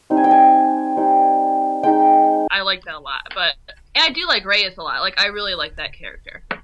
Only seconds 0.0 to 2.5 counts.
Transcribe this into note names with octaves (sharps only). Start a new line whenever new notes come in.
G3 C4 D#4
G#5
G5
G#5
G3 C4 D#4
G#3 D#4 G5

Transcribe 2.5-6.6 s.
I liked that a lot, but and I do like Reyes a lot. Like I really like that character.